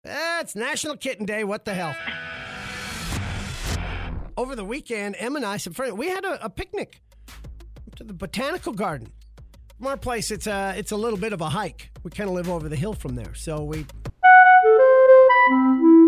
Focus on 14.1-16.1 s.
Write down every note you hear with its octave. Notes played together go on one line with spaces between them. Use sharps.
F#5
F#5
A4
C5
C5
B5
C4
E4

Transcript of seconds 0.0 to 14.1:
That's National Kitten Day. What the hell? Over the weekend, Em and I, some friends, we had a, a picnic to the botanical garden. From our place, it's a it's a little bit of a hike. We kind of live over the hill from there, so we